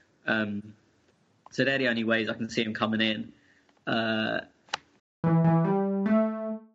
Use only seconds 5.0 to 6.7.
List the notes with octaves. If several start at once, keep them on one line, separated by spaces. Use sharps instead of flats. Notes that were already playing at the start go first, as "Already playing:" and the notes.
E3
E3
G3
A3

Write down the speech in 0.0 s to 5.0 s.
Um, so they're the only ways I can see him coming in. Uh,